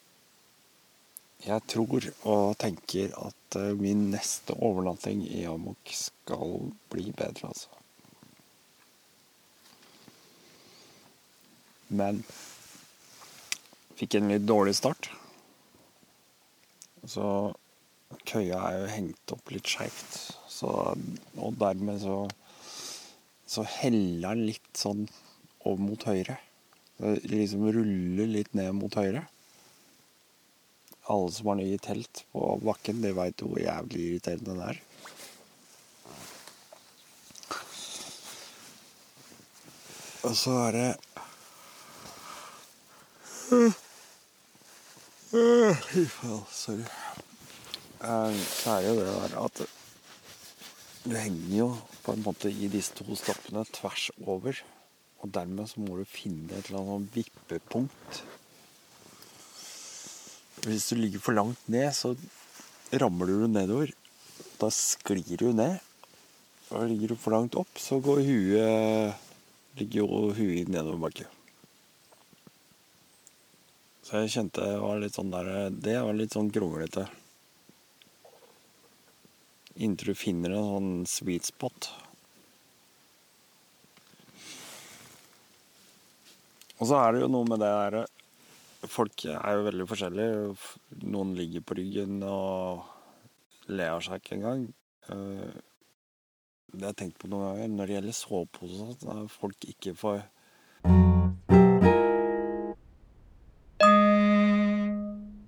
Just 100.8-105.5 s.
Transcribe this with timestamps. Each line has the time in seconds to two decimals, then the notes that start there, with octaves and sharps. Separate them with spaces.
100.84 F2 F#3
101.49 B2 F#3 G4 C5 E5
101.81 G#3 E4 F4 A#4 G#5
103.81 G#3 D#5 D#6